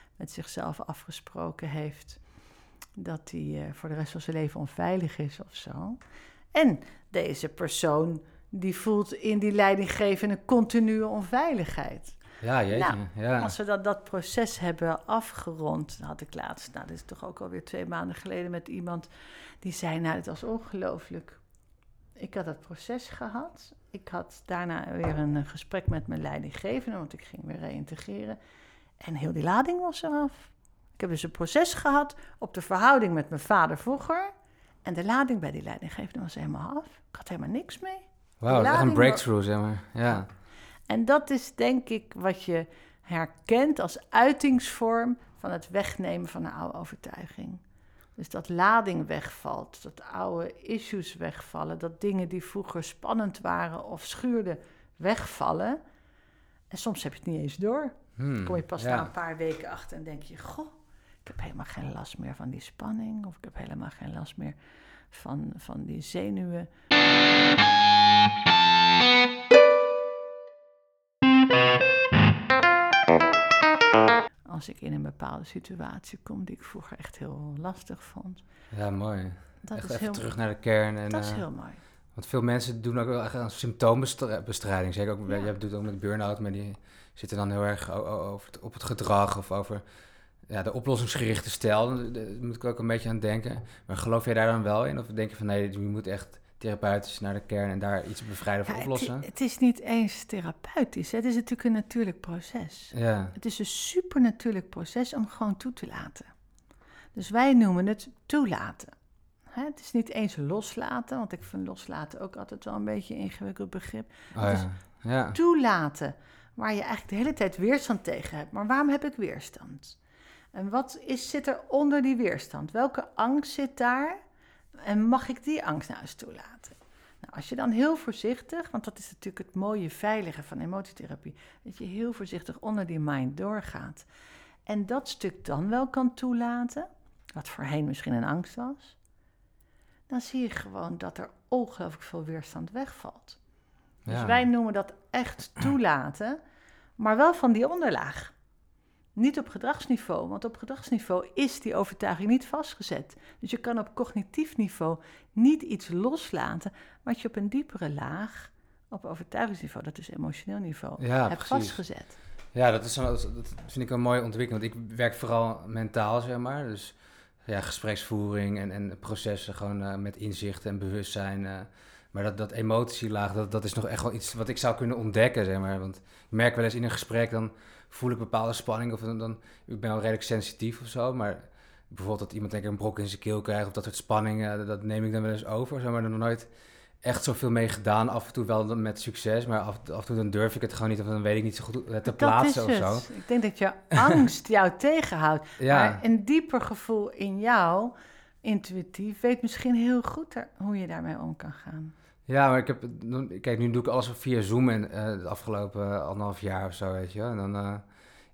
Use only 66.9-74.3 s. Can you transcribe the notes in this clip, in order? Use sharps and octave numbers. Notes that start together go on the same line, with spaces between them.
B3 D4
G#2 G#5
F2 A5
B3
B4 D5
C4
B4 D#5
C5
D#2 G#2
C4
F4
G5
E2
E4
E5
E5
D#4
A#4
A2
A#3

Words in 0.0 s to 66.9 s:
met zichzelf afgesproken heeft dat hij eh, voor de rest van zijn leven onveilig is of zo. En deze persoon die voelt in die leidinggevende continue onveiligheid. Ja, jeetje. Nou, ja. Als we dat, dat proces hebben afgerond, dan had ik laatst, nou, dit is toch ook alweer twee maanden geleden, met iemand die zei: Nou, het was ongelooflijk. Ik had dat proces gehad. Ik had daarna weer een gesprek met mijn leidinggevende, want ik ging weer reïntegreren. En heel die lading was eraf. Ik heb dus een proces gehad op de verhouding met mijn vader vroeger. En de lading bij die leidinggevende was helemaal af. Ik had helemaal niks mee. Wauw, dat is echt een breakthrough, zeg maar. Ja. En dat is denk ik wat je herkent als uitingsvorm van het wegnemen van een oude overtuiging. Dus dat lading wegvalt, dat oude issues wegvallen, dat dingen die vroeger spannend waren of schuurden wegvallen. En soms heb je het niet eens door. Hmm, kom je pas ja. na een paar weken achter en denk je: Goh, ik heb helemaal geen last meer van die spanning. Of ik heb helemaal geen last meer van, van die zenuwen.